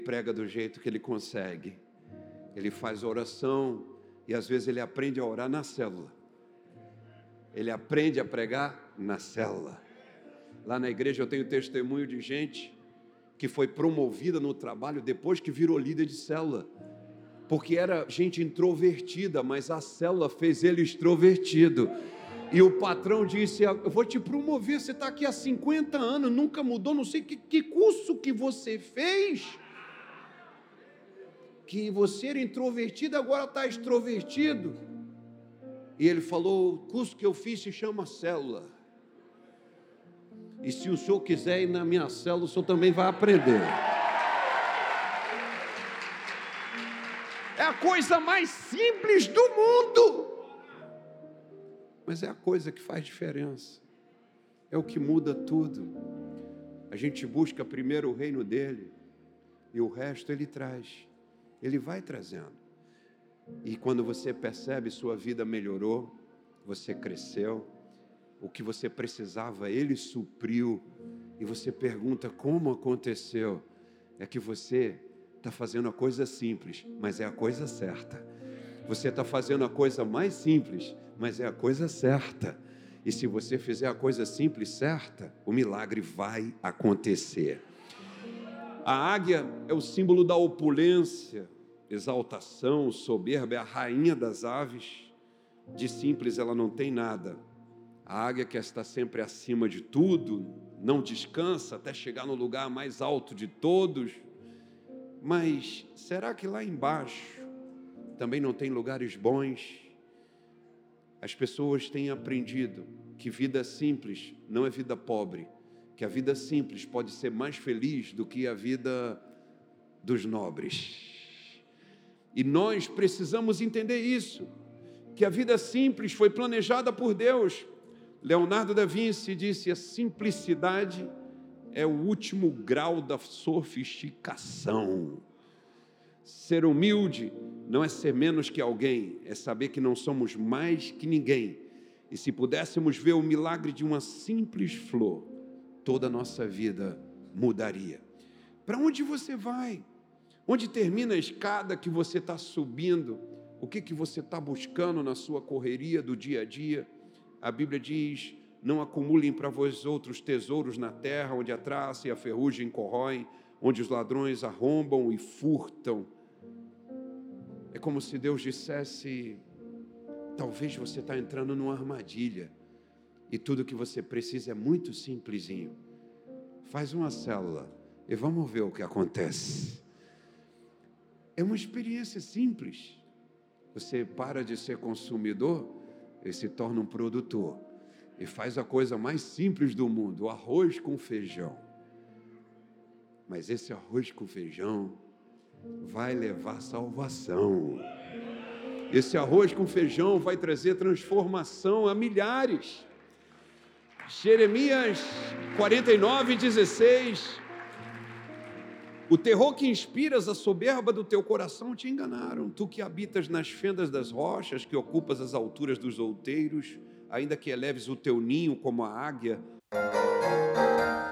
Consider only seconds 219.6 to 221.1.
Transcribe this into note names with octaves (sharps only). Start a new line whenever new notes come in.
G#2 F5
G#2 D4 A#4 B4 B5
D#3 C#4 F4 C#5 G#5 C6
A#3 C4 C#4 D#4 G4 G#4
D4 D#4 F5 G5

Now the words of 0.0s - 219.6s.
prega do jeito que ele consegue, ele faz oração e às vezes ele aprende a orar na célula, ele aprende a pregar na célula. Lá na igreja eu tenho testemunho de gente que foi promovida no trabalho depois que virou líder de célula, porque era gente introvertida, mas a célula fez ele extrovertido. E o patrão disse: Eu vou te promover, você está aqui há 50 anos, nunca mudou, não sei que, que curso que você fez que você era introvertido, agora está extrovertido. E ele falou: o curso que eu fiz se chama célula. E se o senhor quiser ir na minha célula, o senhor também vai aprender. É a coisa mais simples do mundo. Mas é a coisa que faz diferença. É o que muda tudo. A gente busca primeiro o reino dele e o resto ele traz. Ele vai trazendo. E quando você percebe sua vida melhorou, você cresceu, o que você precisava, ele supriu, e você pergunta como aconteceu, é que você está fazendo a coisa simples, mas é a coisa certa. Você está fazendo a coisa mais simples, mas é a coisa certa. E se você fizer a coisa simples certa, o milagre vai acontecer. A águia é o símbolo da opulência, exaltação, soberba, é a rainha das aves. De simples ela não tem nada. A águia que está sempre acima de tudo, não descansa até chegar no lugar mais alto de todos. Mas será que lá embaixo também não tem lugares bons? As pessoas têm aprendido que vida simples não é vida pobre que a vida simples pode ser mais feliz do que a vida dos nobres. E nós precisamos entender isso, que a vida simples foi planejada por Deus. Leonardo da Vinci disse: a simplicidade é o último grau da sofisticação. Ser humilde não é ser menos que alguém, é saber que não somos mais que ninguém. E se pudéssemos ver o milagre de uma simples flor, toda a nossa vida mudaria. Para onde você vai? Onde termina a escada que você está subindo? O que, que você está buscando na sua correria do dia a dia? A Bíblia diz: não acumulem para vós outros tesouros na terra, onde a traça e a ferrugem corroem, onde os ladrões arrombam e furtam. É como se Deus dissesse: talvez você está entrando numa armadilha. E tudo que você precisa é muito simplesinho. Faz uma célula, e vamos ver o que acontece. É uma experiência simples. Você para de ser consumidor e se torna um produtor. E faz a coisa mais simples do mundo: o arroz com feijão. Mas esse arroz com feijão vai levar salvação. Esse arroz com feijão vai trazer transformação a milhares. Jeremias 49, 16. O terror que inspiras, a soberba do teu coração te enganaram. Tu que habitas nas fendas das rochas, que ocupas as alturas dos outeiros, ainda que eleves o teu ninho como a águia,